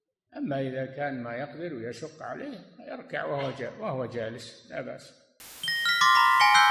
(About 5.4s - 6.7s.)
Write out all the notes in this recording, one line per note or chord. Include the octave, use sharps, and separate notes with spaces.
A#6 G7
F6 B6
C6 D6 A6 A#6
A#5 B5 B6
G#5 A#6 C#7 G7
E6 F#6 G6 C7 G7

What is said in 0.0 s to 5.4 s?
أما إذا كان ما يقدر ويشق عليه يركع وهو وهو جالس لا بأس.